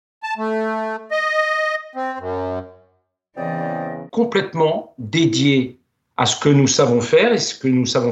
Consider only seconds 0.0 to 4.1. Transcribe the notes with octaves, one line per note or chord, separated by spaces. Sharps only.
A5
A3
D#5
C4
F#2
E2 C#3 E3 C4 D5 D#5